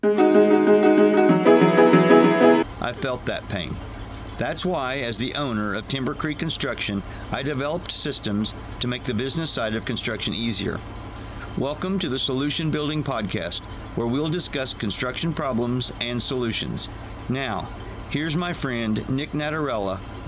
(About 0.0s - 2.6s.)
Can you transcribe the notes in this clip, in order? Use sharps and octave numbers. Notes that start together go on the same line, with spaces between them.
G#3
D#4 F#4
G#3
D#4 F#4
G#3
D#4 F#4
G#3
D#4 F#4
F#3
B3 E4 G#4
F#3
B3 E4 G#4
F#3
B3 E4 G#4
F#3
B3 E4 G#4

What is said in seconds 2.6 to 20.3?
I've felt that pain. That's why, as the owner of Timber Creek Construction, I developed systems to make the business side of construction easier. Welcome to the Solution Building Podcast, where we'll discuss construction problems and solutions. Now, here's my friend Nick Natarella